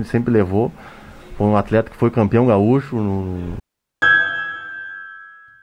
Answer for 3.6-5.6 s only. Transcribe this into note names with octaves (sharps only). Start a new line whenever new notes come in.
E6 G6 G#6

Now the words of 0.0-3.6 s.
Ele sempre levou. Foi um atleta que foi campeão gaúcho no,